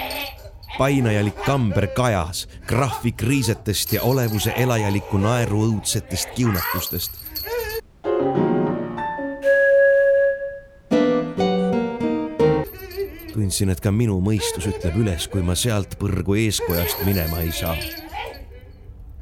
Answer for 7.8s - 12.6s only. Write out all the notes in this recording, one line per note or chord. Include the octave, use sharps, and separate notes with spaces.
F4 F#4 G#4 C5 C#5
C#3 G4
B2 D#3 F3 F#3 G#3 A#3
A#1
A5 A6
C#4
C#5
E3 A#3 B3 D4 B4 E5
F#3 G4 B4 F#5
A#3
A#3 D#4
D2 D#3 A3 C4 A#4